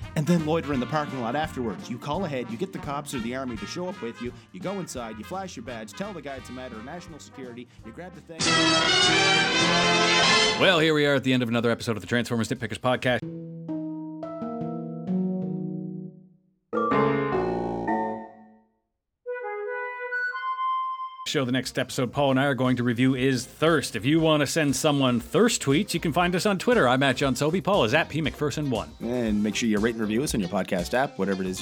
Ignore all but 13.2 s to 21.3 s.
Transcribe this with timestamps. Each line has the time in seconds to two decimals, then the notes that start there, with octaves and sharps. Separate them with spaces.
13.22 E3
13.69 D#4
14.23 E5
14.42 A#3
14.61 E3
15.07 F#3
15.42 D#3
16.73 A2 A#4 B4 D6
16.91 C#2 C#3 G#3 A3 E6
17.32 A#1 F#4
17.88 A2 E4 F5 F#5
19.26 B4
19.42 G#4
19.65 B4
20.10 F#6
20.32 C6
20.56 C6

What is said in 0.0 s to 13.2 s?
and then loiter in the parking lot afterwards. You call ahead, you get the cops or the army to show up with you, you go inside, you flash your badge, tell the guy it's a matter of national security, you grab the thing. Well, here we are at the end of another episode of the Transformers Nitpickers podcast